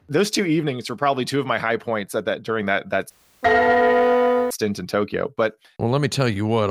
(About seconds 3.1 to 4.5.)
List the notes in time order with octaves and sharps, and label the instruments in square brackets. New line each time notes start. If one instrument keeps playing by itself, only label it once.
[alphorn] B3 [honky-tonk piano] A4 F5 A#6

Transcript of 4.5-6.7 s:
stint in Tokyo. But Well, let me tell you what.